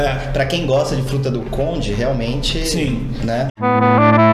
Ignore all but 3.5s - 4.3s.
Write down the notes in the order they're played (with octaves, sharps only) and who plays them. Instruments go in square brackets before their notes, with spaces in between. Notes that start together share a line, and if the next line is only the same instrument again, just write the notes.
[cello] A2 [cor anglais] B3
[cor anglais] B3
D4
D4
E4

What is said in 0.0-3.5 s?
É. Pra quem gosta de fruta do conde, realmente. Sim. Né?